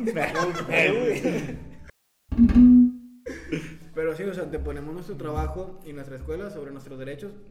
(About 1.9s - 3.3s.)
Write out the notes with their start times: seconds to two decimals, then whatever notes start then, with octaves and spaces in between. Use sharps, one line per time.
2.32 C#4
2.37 A#3
2.43 G#3
2.49 C#4
2.55 B3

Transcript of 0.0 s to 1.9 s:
güey.